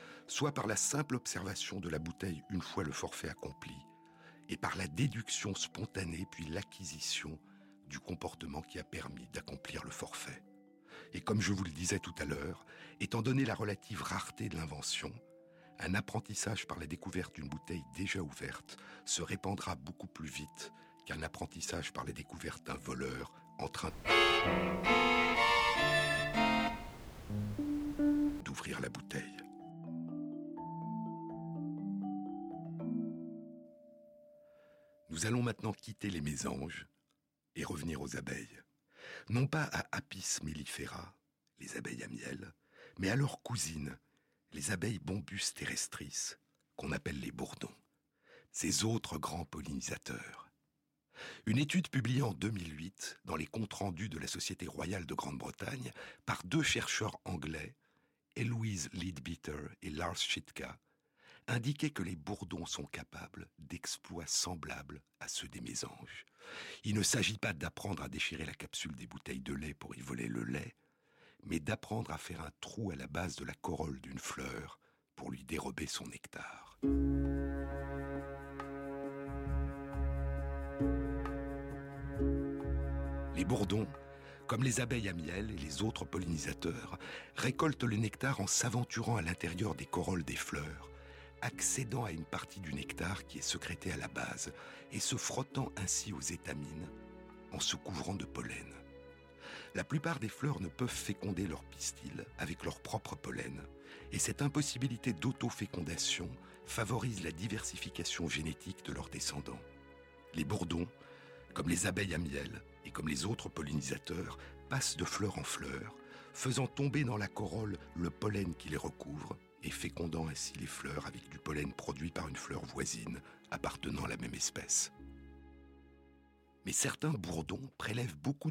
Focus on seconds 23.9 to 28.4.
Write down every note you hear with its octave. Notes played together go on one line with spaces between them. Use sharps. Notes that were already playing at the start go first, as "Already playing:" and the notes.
F4 G#4 A4 C#5 F#5 G5
F2 E3 F#3
A#3 B3 F4 G#4 A4
A#4 D5 A5 C6 C#6
D3 F4 E5 A6
A3 C4 D#4 F5
G#2
D4
D4